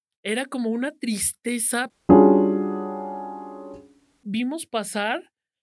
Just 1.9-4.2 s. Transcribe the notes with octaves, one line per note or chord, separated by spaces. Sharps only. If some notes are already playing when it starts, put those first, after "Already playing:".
G3 C#4 D4 F4 F#4 G#4